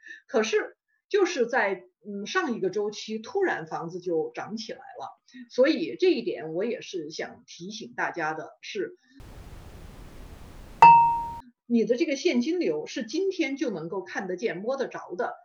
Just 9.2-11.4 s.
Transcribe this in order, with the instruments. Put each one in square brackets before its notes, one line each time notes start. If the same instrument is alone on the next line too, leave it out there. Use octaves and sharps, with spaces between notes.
[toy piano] A#5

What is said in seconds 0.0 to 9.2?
可是就是在嗯上一个周期，突然房子就涨起来了。所以这一点我也是想提醒大家的，是